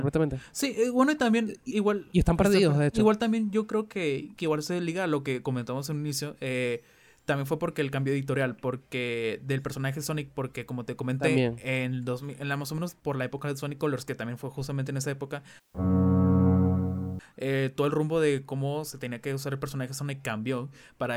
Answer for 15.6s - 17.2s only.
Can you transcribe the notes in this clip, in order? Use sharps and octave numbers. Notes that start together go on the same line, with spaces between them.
F#2 C3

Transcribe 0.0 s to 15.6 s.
completamente. Sí, eh, bueno, y también igual... Y están perdidos, de hecho. Igual también yo creo que, que igual se liga a lo que comentamos en un inicio. eh, también fue porque el cambio editorial, porque del personaje Sonic, porque como te comenté, También. en, el 2000, en la más o menos por la época de Sonic Colors, que también fue justamente en esa época,